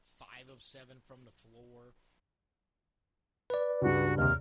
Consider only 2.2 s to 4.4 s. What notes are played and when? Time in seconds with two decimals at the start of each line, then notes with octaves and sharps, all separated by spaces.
3.50 B4 D5
3.82 C#2 G2 F#4
4.18 D#2 C3 F6